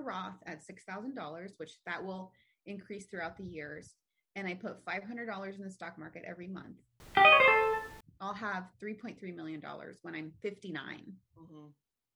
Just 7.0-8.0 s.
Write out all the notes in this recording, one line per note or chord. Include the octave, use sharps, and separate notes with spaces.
G4
D#5
C#5
C5
A4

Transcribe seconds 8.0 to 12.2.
I'll have $3.3 million when I'm 59. Mm-hmm.